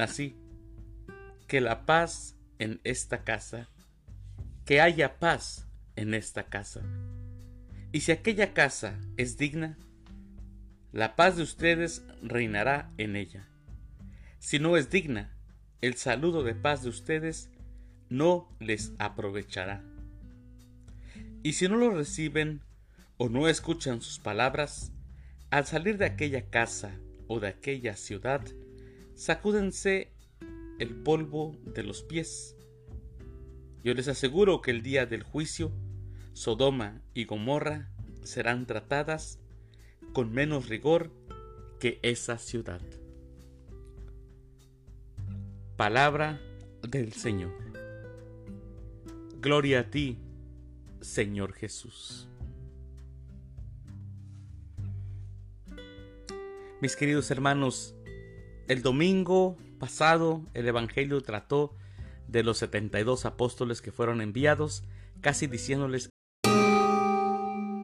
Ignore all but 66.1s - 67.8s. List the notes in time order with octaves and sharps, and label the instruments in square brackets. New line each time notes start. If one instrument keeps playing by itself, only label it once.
[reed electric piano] G#3 D#6 [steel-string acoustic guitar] G4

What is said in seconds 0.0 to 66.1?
así. Que la paz en esta casa, que haya paz en esta casa. Y si aquella casa es digna, la paz de ustedes reinará en ella. Si no es digna, el saludo de paz de ustedes no les aprovechará. Y si no lo reciben o no escuchan sus palabras, al salir de aquella casa o de aquella ciudad, sacúdense el polvo de los pies. Yo les aseguro que el día del juicio, Sodoma y Gomorra serán tratadas con menos rigor que esa ciudad. Palabra del Señor. Gloria a ti, Señor Jesús. Mis queridos hermanos, el domingo pasado el Evangelio trató de los 72 apóstoles que fueron enviados, casi diciéndoles